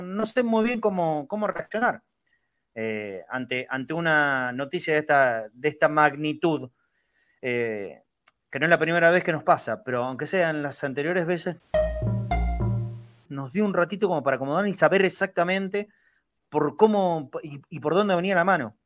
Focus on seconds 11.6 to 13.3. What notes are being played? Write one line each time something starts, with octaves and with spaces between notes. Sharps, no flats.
A#1 D#5
A#2 G3
A#1 F5
A#2 G3